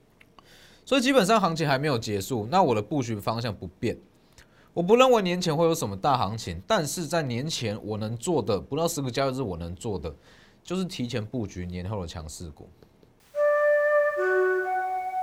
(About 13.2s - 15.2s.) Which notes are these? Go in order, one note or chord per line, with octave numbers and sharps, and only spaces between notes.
D5
F#4
F#5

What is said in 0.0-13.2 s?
所以基本上行情还没有结束，那我的布局方向不变。我不认为年前会有什么大行情，但是在年前我能做的，不到十个交易日我能做的。就是提前布局年后的强势股，